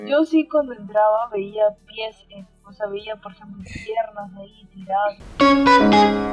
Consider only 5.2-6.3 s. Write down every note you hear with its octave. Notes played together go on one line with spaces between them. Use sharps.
C#4 C#5
B4
G#2
G#4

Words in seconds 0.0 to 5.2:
Yo sí cuando entraba veía pies, en- o sea, veía por ejemplo piernas ahí tiradas,